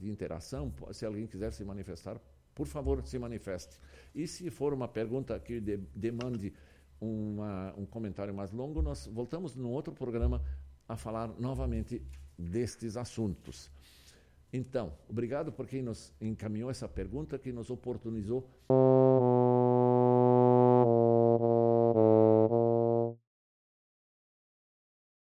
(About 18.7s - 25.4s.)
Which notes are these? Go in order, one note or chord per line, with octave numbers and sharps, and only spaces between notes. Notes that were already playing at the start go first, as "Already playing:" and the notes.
Already playing: C3
B2
A#2
A#2
A2
A#2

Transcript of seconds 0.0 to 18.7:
de interação. Se alguém quiser se manifestar, por favor, se manifeste. E se for uma pergunta que de, demande uma, um comentário mais longo, nós voltamos no outro programa a falar novamente destes assuntos. Então, obrigado por quem nos encaminhou essa pergunta, que nos oportunizou